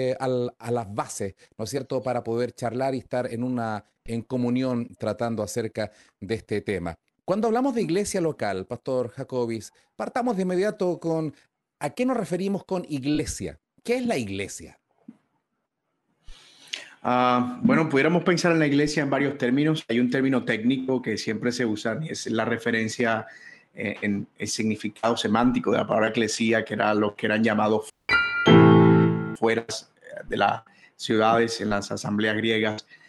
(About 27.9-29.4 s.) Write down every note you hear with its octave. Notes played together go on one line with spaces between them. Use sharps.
F6 B6 D7
A2 C3 E3 A3 G7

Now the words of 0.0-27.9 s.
al, a las bases, ¿no es cierto?, para poder charlar y estar en una en comunión tratando acerca de este tema. Cuando hablamos de iglesia local, Pastor Jacobis, partamos de inmediato con a qué nos referimos con iglesia. ¿Qué es la iglesia? Uh, bueno, pudiéramos pensar en la iglesia en varios términos. Hay un término técnico que siempre se usa, y es la referencia eh, en el significado semántico de la palabra eclesía, que era los que eran llamados